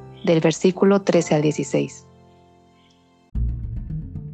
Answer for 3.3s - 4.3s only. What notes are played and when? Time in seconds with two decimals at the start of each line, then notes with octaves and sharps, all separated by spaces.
3.35 A#1
3.49 D#3
3.63 A2
3.76 F4
3.90 D#3
4.02 F2
4.15 D3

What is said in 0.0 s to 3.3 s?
del versículo 13 al 16.